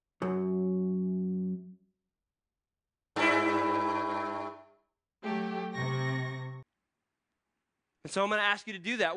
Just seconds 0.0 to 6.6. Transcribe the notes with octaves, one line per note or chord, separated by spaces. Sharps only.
F#2 F#3
G2 E4
F#3 A3 G4
C3 C#6 A#6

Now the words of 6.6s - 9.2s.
And so I'm going to ask you to do that.